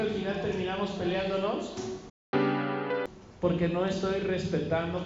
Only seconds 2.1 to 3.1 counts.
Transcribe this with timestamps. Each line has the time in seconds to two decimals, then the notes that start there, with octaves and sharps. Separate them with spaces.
2.33 C#3 G3 B3 D4 G4
2.90 B4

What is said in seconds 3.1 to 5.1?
Porque no estoy respetando